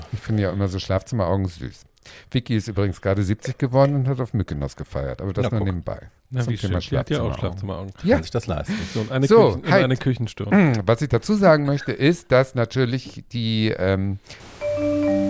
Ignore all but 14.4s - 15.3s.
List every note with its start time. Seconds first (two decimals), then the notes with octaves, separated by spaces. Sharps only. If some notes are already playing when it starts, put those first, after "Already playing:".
14.61 G2 D5
14.77 D4 D5
14.92 D4
15.03 G3 D5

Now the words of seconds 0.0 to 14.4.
Ich finde ja immer so Schlafzimmeraugen süß. Vicky ist übrigens gerade 70 geworden und hat auf Mykonos gefeiert, aber das Na, nur guck. nebenbei. Na, Zum wie schön. Thema Die hat ja auch Schlafzimmeraugen. Schlafzimmeraugen. Ja. Kann sich das leisten. So, und eine, So, Küchen, halt. eine Küchenstirn. Hm, Was ich dazu sagen möchte, ist, dass natürlich die ähm,